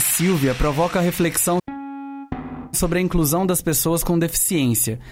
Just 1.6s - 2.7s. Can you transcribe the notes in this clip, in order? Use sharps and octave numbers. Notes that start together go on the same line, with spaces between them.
C#4
G1 D#2 B3 C4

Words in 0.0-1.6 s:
Silvia provocam reflexão